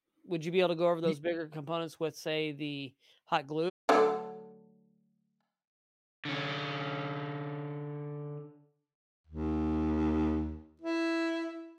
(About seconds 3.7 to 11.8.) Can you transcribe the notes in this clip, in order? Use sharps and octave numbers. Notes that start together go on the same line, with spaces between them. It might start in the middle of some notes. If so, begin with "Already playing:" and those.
D3 F#3 A3
D3 C#4
D#2
E4